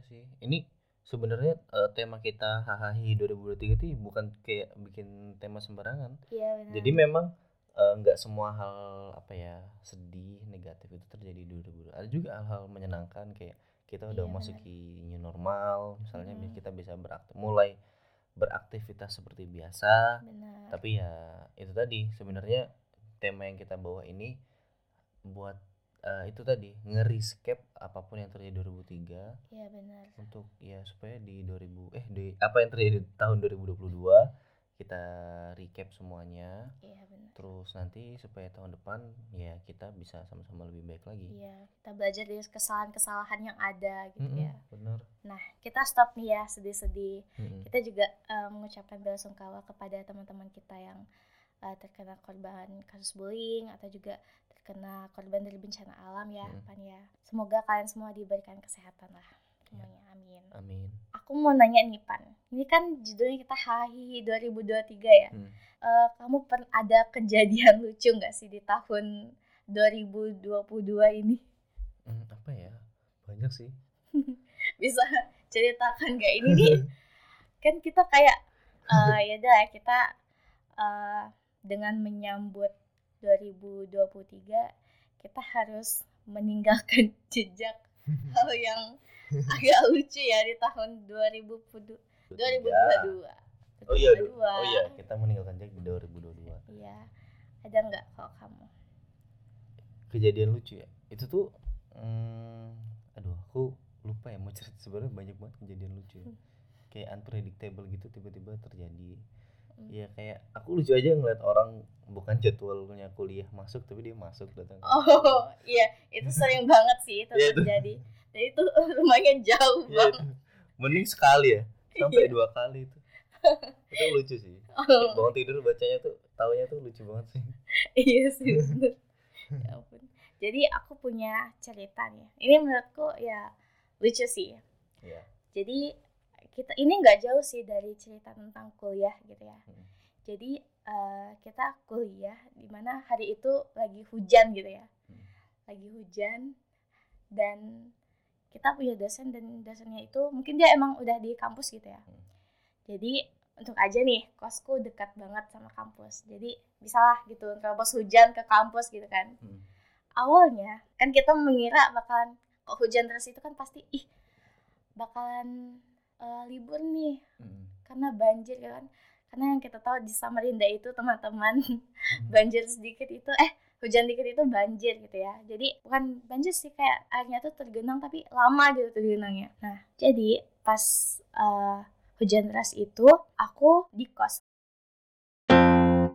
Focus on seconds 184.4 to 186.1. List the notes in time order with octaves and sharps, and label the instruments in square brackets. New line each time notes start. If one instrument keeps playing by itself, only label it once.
[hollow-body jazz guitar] F2 C4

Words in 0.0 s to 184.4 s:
sih. Ini sebenarnya eh, tema kita hahaha 2023 itu bukan kayak bikin tema sembarangan. Iya benar. Jadi memang eh, nggak semua hal apa ya sedih negatif itu terjadi di 2022 ada juga hal-hal menyenangkan kayak kita udah Iya, masuki new normal misalnya Mm. kita bisa beraktif mulai beraktivitas seperti biasa. Benar. Tapi ya itu tadi. Sebenarnya tema yang kita bawa ini buat eh, itu tadi nge-rescape apa pun yang terjadi 2003 iya benar. untuk ya supaya di 2000 eh di apa yang terjadi di tahun 2022 kita recap semuanya. Iya benar. Terus nanti supaya tahun depan ya kita bisa sama-sama lebih baik lagi. Iya kita belajar dari kesalahan-kesalahan yang ada gitu Mm-mm, ya. bener Nah, kita stop nih ya sedih-sedih. Mm-mm. Kita juga eh, mengucapkan bela sungkawa kepada teman-teman kita yang eh, terkena korban kasus bullying atau juga terkena korban dari bencana alam ya, Mm. Pan ya. Semoga kalian semua diberikan kesehatan lah. Semuanya, amin. amin Aku mau nanya nih, Pan. Ini kan judulnya kita Hahi 2023 ya. Hmm. Eh, kamu pernah ada kejadian lucu nggak sih di tahun 2022 ini? Hmm, apa ya banyak sih bisa ceritakan gak ini nih kan kita kayak eh ya udah kita eh, dengan menyambut 2023 kita harus meninggalkan jejak hal yang agak lucu ya di tahun 2022 2022 oh iya du- 2022. oh iya kita meninggalkan Jack di 2022 Iya. ada nggak kalau kamu? Kejadian lucu ya? Itu tuh hmm, aduh aku lupa ya mau cerita. Sebenarnya banyak banget kejadian lucu ya. kayak unpredictable gitu tiba-tiba terjadi Hmm. ya kayak aku lucu aja ngeliat orang bukan jadwalnya kuliah masuk tapi dia masuk datang oh iya itu sering banget sih itu Iya, terjadi dan itu lumayan jauh Iya, banget itu. mending sekali ya sampai Iya. dua kali itu itu lucu sih Oh. bangun tidur bacanya tuh taunya tuh lucu banget sih iya sih bener. ya ampun jadi aku punya cerita nih ini menurutku ya lucu sih Iya. jadi kita ini nggak jauh sih dari cerita tentang kuliah gitu ya Hmm. jadi eh, kita kuliah di mana hari itu lagi hujan gitu ya Hmm. lagi hujan dan kita punya dosen dan dosennya itu mungkin dia emang udah di kampus gitu ya Hmm. jadi untuk aja nih kosku dekat banget sama kampus jadi bisalah gitu terobos hujan ke kampus gitu kan Hmm. awalnya kan kita mengira bakalan kok hujan terus itu kan pasti ih bakalan eh, libur nih. Hmm. karena banjir ya kan. Karena yang kita tahu di Samarinda itu teman-teman Hmm. banjir sedikit itu eh hujan dikit itu banjir gitu ya. Jadi bukan banjir sih kayak airnya tuh tergenang tapi lama gitu tergenangnya. Nah jadi pas eh, hujan deras itu aku di kos